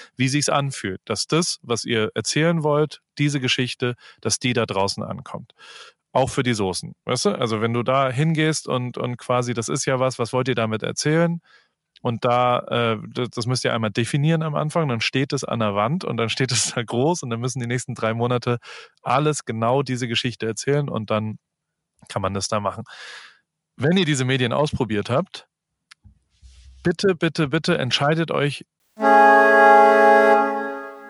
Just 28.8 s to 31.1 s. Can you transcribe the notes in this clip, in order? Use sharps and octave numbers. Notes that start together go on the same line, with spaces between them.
A3 C#4 G#4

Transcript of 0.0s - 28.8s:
wie sich's anfühlt, dass das, was ihr erzählen wollt, diese Geschichte, dass die da draußen ankommt auch für die Soßen. Weißt du? Also wenn du da hingehst und, und quasi, das ist ja was, was wollt ihr damit erzählen? Und da, äh, das müsst ihr einmal definieren am Anfang, dann steht es an der Wand und dann steht es da groß und dann müssen die nächsten drei Monate alles genau diese Geschichte erzählen und dann kann man das da machen. Wenn ihr diese Medien ausprobiert habt, bitte, bitte, bitte entscheidet euch